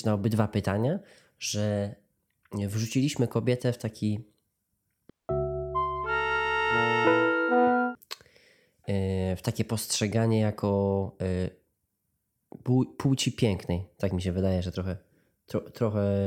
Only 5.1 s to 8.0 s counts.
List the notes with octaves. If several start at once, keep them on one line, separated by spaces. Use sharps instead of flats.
C#2 F#4 E5
C6
A4 A#5 F6
A#2
E4 B4
B3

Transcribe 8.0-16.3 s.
e, w takie postrzeganie jako pł- płci pięknej. Tak mi się wydaje, że trochę, tro, trochę,